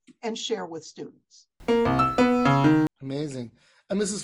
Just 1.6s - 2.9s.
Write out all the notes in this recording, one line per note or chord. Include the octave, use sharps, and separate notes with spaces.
A#3
C2
E6
B3
C#3
D#3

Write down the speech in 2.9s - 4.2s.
Amazing. And Mrs.